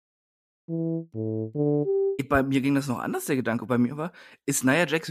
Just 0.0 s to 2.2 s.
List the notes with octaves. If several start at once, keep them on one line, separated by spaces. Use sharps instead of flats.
E3
A2
D3
G4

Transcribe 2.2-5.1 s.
I- bei mir ging das noch anders, der Gedanke. Bei mir war, ist Nia Jax